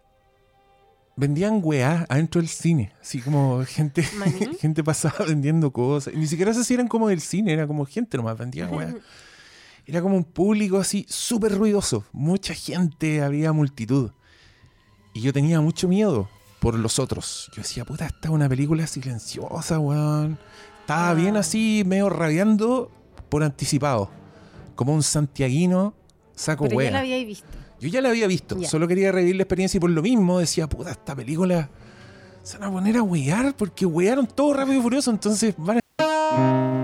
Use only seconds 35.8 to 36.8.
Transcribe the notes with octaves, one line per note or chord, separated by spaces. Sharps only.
D#4
C3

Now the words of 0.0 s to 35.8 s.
Vendían weá adentro del cine. Así como gente, gente pasaba vendiendo cosas. Y ni siquiera sé si eran como del cine, era como gente nomás, vendían weá. Era como un público así súper ruidoso. Mucha gente, había multitud. Y yo tenía mucho miedo por los otros. Yo decía, puta, esta es una película silenciosa, weón. Estaba Ah. bien así, medio rabiando por anticipado. Como un santiaguino saco Pero ya wea. la habíais visto. Yo ya la había visto, Ya. solo quería revivir la experiencia y por lo mismo decía, puta, esta película se van a poner a wear porque wearon todo rápido y furioso, entonces van a